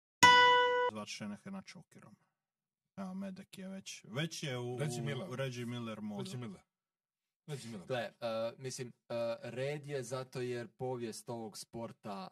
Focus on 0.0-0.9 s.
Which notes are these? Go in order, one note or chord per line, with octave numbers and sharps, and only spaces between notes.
B4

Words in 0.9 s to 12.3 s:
zvat Šenehena čokerom? Evo, Medek je već, već je u, Reggie Miller. u Reggie Miller modu. Reći Miller. Miller. Gle, uh, mislim, uh, red je zato jer povijest ovog sporta